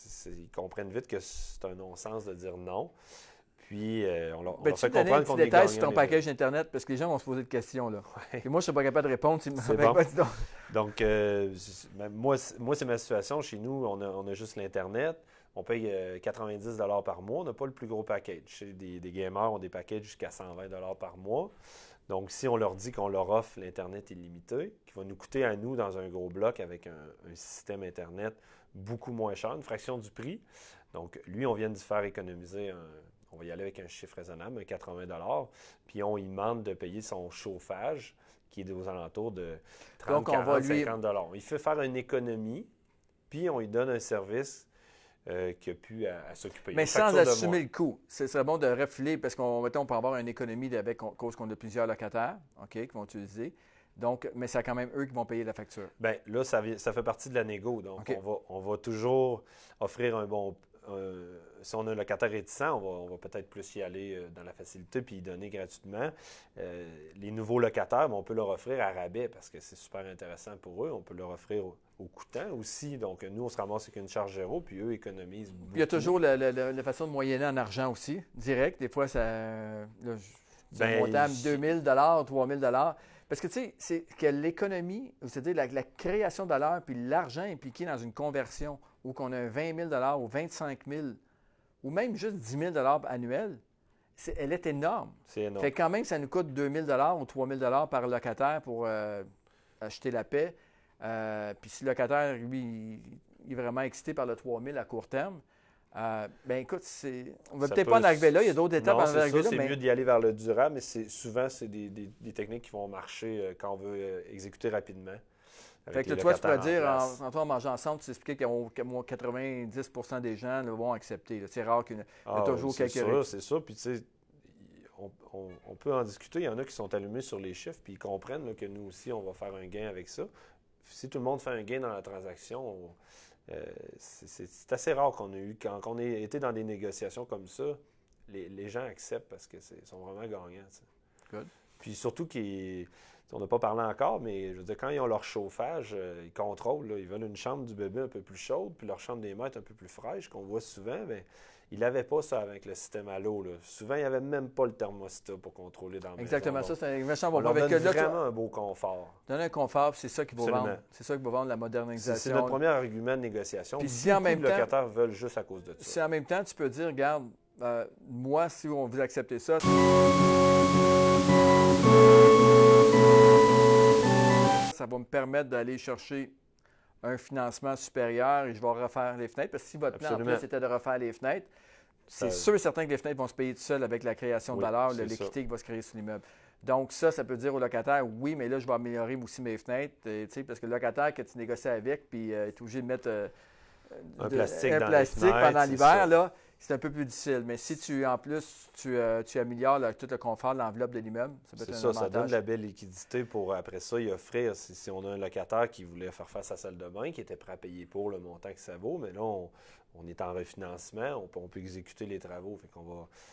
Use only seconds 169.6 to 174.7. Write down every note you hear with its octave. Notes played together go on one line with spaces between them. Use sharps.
F#2 C#3 F#3 C#4 C#6
B5
C#6
C#6
F#2 C#3 F#3 C#4
F#2 C#3 F#3 C#4
F#2 C#3 F#3 C#4 B5
B5
B2 A3 C#4 C#6
B2 A3 C#4
B2 A3 C#4 B5
B2 A3 C#4
B2 G3 C#4 A5
A5
B5
G5